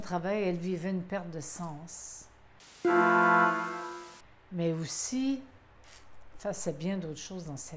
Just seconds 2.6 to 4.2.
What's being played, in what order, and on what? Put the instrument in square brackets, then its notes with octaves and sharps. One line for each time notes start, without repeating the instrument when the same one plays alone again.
[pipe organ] F3 A3 E4 B4 F5 [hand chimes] F4